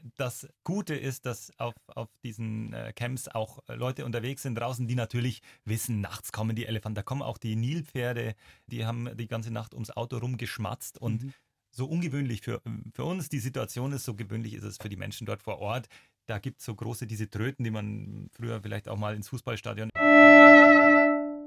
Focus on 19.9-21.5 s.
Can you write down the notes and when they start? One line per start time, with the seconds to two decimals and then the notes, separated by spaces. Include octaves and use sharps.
20.00 D4 E5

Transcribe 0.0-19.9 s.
Das Gute ist, dass auf, auf diesen äh, Camps auch Leute unterwegs sind draußen, die natürlich wissen, nachts kommen kommen die Elefanten, da kommen auch die Nilpferde, die haben die ganze Nacht ums Auto rumgeschmatzt und mhm. so ungewöhnlich für, für uns die Situation ist, so gewöhnlich ist es für die Menschen dort vor Ort. Da gibt es so große, diese Tröten, die man früher vielleicht auch mal ins Fußballstadion